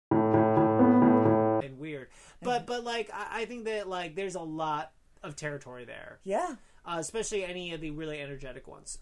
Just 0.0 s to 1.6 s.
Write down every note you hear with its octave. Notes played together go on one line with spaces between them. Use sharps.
A2
A2
A2
B3
A2
A2